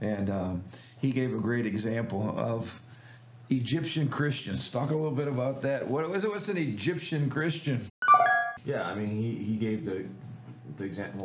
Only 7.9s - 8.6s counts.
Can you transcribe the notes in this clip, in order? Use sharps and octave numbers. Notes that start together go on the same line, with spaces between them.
F#6
D6
F#5
F5
G#6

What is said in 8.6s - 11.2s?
Yeah, I mean, he, he gave the the example.